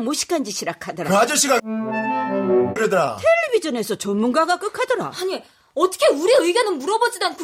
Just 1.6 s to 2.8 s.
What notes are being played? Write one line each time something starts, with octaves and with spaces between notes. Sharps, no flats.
A3
C3
A5
C4
G3
B2
G2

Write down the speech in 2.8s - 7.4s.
그러더라. 텔레비전에서 전문가가 극하더라. 아니, 어떻게 우리 의견은 물어보지도 않고